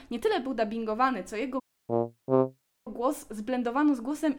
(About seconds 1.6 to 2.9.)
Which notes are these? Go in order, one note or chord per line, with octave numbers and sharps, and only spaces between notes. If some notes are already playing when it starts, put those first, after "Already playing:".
A#2
C3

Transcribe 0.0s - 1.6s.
nie tyle był dubbingowany, co jego